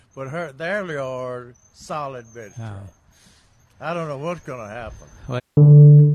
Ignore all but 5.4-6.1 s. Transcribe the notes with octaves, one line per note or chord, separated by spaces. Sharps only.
D3